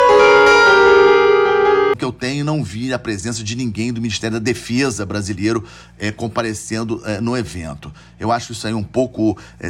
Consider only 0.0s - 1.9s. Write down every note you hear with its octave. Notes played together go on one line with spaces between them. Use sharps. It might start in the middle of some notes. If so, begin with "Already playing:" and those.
Already playing: B4 C#5
G#4
A#4
A#4
G4
G#4
G#4
G#4
G4
G#4